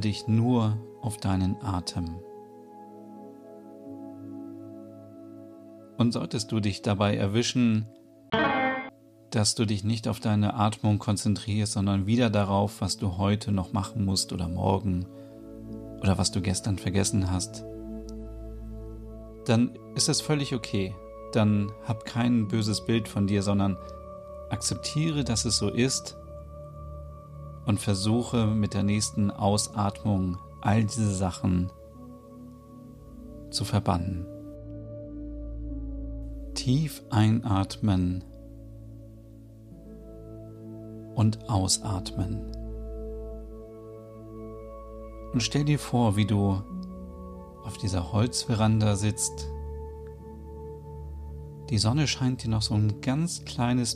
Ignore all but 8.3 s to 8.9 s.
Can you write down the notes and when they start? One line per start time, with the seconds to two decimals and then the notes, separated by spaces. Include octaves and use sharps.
8.34 A3
8.39 D#4
8.44 C#4
8.49 C4